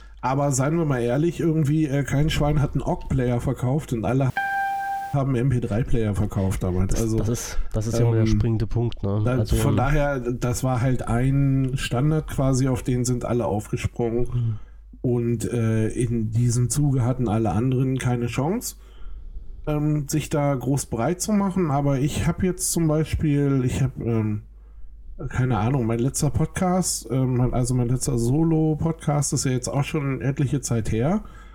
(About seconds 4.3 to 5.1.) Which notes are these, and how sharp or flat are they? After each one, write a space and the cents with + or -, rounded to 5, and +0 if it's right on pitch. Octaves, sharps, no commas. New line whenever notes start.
G5 +10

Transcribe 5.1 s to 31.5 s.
haben MP3-Player verkauft damals. Also, das ist, das ist ähm, ja immer der springende Punkt. Ne? Da, also, von daher, das war halt ein Standard quasi, auf den sind alle aufgesprungen. Mhm. Und äh, in diesem Zuge hatten alle anderen keine Chance, ähm, sich da groß breit zu machen. Aber ich habe jetzt zum Beispiel, ich habe ähm, keine Ahnung, mein letzter Podcast, ähm, also mein letzter Solo-Podcast ist ja jetzt auch schon etliche Zeit her.